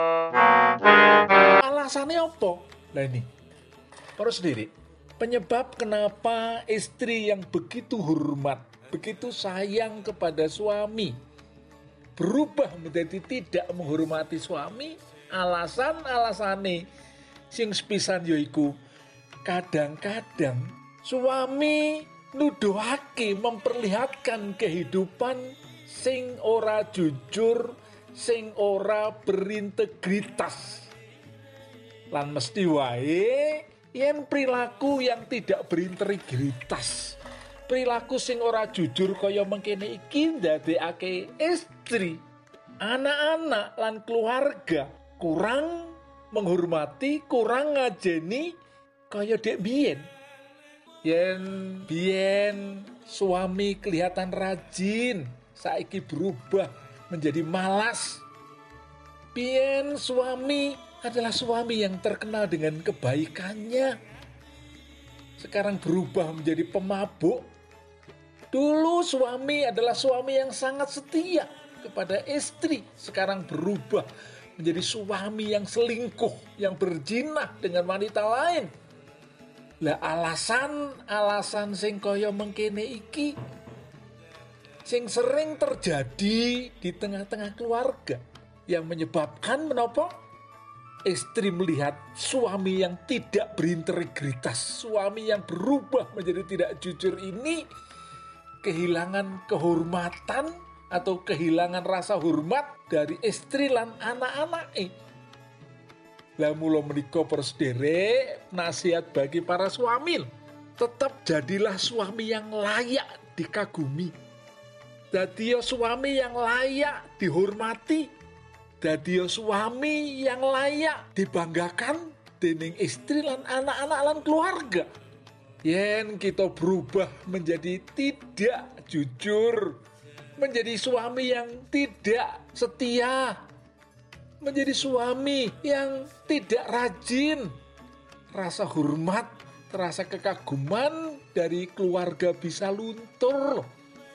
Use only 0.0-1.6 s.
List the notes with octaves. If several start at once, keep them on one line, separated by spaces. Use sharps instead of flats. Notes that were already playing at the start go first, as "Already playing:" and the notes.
Already playing: E3
B2 F#3 A#3
G2 D#3 G#3
F#2 D#3 G3